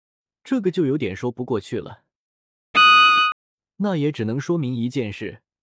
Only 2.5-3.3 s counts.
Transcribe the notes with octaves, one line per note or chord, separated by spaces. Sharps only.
D#6 F#6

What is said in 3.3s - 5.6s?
那也只能说明一件事：